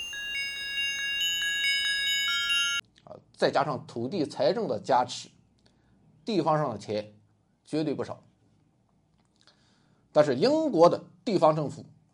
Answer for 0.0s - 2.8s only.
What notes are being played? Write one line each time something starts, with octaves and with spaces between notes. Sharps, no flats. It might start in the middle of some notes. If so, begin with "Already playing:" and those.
Already playing: F7
G#6
C#7
G#6
F7
G#6
F#7
G#6
C#7
G#6
F#7
F6
F7